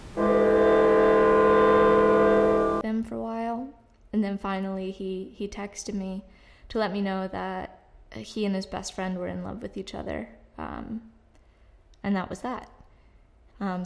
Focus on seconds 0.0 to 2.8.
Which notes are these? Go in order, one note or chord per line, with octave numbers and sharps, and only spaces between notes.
D2 E3 G#3 G4